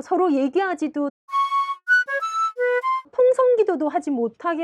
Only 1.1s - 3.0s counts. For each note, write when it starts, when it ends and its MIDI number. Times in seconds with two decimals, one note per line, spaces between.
1.28 1.70 85
1.87 2.00 90
2.07 2.18 73
2.20 2.45 88
2.57 2.78 71
2.81 2.98 84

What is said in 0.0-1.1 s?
서로 얘기하지도